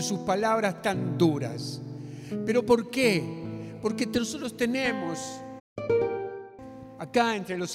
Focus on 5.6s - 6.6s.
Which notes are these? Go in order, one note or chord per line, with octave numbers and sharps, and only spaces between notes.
D5
A#4
G4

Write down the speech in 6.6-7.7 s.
acá entre los